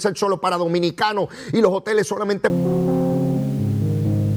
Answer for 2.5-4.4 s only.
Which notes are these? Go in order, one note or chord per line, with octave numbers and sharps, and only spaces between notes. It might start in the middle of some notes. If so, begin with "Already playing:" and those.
Already playing: C#3 F3 C4
F#4
C4
C#3
G#3
G#2
D#3
G#2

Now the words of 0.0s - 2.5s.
ser solo para dominicanos y los hoteles solamente